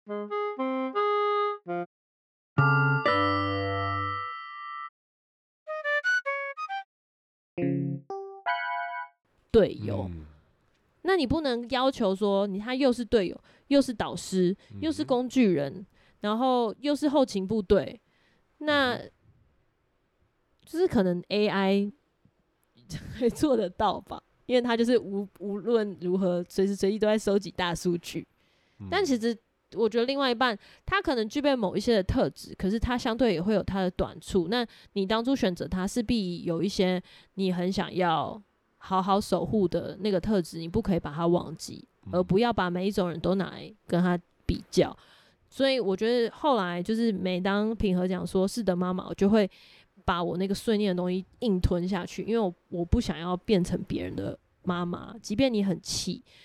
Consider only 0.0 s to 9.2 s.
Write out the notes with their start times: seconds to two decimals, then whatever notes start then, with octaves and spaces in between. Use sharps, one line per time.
0.09 G#3
0.30 G#4
0.58 C4
0.95 G#4
1.67 F3
2.58 C#3 C4 A4 D6 F6
3.06 G2 B4 D5 E6 A#6 B6
5.67 D#5
5.84 D5
6.04 F#6
6.26 C#5
6.57 D#6
6.69 G5
7.58 C#3 F3
8.10 G4
8.46 F5 G#5 B5 F#6 G6 C#7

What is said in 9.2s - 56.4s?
队友。嗯、那你不能要求说你他又是队友，又是导师，又是工具人，嗯、然后又是后勤部队，那 就是可能 AI 会做得到吧？因为他就是无无论如何随时随地都在收集大数据，嗯、但其实。我觉得另外一半他可能具备某一些的特质，可是他相对也会有他的短处。那你当初选择他，势必有一些你很想要好好守护的那个特质，你不可以把它忘记，而不要把每一种人都拿来跟他比较。所以我觉得后来就是每当平和讲说是的妈妈，我就会把我那个碎念的东西硬吞下去，因为我我不想要变成别人的妈妈。即便你很气，